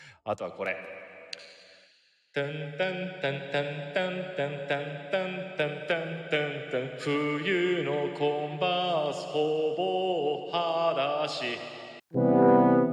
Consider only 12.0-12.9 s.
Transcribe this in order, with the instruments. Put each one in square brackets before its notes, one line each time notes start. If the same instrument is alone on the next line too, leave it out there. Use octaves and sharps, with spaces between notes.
[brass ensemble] C3 E3 G3 B3